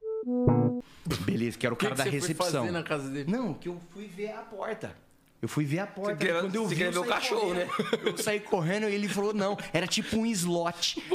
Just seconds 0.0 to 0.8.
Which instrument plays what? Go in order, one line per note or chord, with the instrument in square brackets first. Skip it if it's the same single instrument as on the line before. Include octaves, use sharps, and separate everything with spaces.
[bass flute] A4
B3
[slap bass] A#2 D3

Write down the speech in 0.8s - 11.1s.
Beleza, que era o que cara que da você foi recepção. fazer na casa dele? Não, que eu fui ver a porta. Eu fui ver a porta. Você quando eu vi, queria eu ver o cachorro, né? correndo. Eu saí correndo e ele falou, não, era tipo um slot.